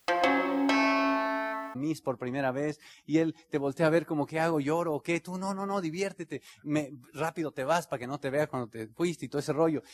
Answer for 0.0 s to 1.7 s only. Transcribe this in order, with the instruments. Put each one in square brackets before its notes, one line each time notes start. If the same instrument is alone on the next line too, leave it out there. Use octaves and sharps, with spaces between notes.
[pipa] F3
[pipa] F#3 [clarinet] C#4
[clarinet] C#4
[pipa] A3